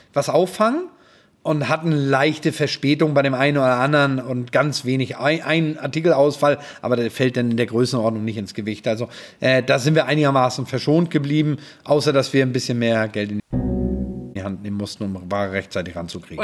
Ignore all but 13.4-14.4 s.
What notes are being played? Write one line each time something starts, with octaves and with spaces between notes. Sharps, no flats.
C2 B2 F#3